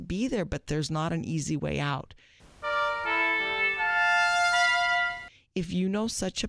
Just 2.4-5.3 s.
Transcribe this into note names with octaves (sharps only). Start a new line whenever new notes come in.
A#4 D5
E4 A4
G3
F5 A5
B5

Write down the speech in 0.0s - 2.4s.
be there, but there's not an easy way out.